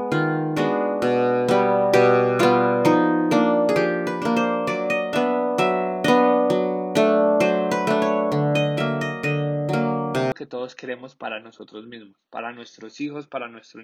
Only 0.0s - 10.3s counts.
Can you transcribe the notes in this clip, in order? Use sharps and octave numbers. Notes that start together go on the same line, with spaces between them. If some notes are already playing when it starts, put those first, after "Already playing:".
Already playing: G#3 B3
D#3 F4
G#3 B3 D4 F#4
B2
G3 B3
B2 G4
G3 B3 F4
F3 D#4
A#3 D4
G#4
F3 G4
B4
A#3 D4
C5
F#3 D5
D#5
B3 D4 E5
F#3 E5
B3 D4 D#5
F#3
A3 D4
F#3 C5
B4
A3 D4
C#5
D3
D#5
F#3 A#3 E5
D#5
D3 D#5
F#3 A#3
C3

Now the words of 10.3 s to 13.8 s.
que todos queremos para nosotros mismos, para nuestros hijos, para nuestros